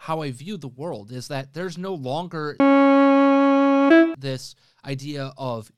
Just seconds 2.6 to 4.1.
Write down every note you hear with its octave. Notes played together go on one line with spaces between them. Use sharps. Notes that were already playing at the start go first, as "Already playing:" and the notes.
Already playing: C#4
E4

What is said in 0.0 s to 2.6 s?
how I view the world is that there's no longer